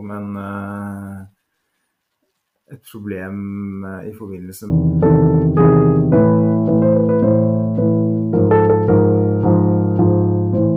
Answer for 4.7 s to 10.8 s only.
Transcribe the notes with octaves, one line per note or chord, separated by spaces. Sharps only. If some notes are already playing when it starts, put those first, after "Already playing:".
Already playing: E2 C3 D#3
E2 C3 D#3 A4
E2 C3 D#3 G#4
A2 E3 B4
A2 E3 B4
C5
B4
B4
A2 E3 C5
A2 E3 B4
G#2 F3 A#4
A4
A4
G#2 F3 A#4
G#2 F3
G#2 F3
A2 E3 C5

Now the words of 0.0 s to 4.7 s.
om en et problem eh, i forbindelse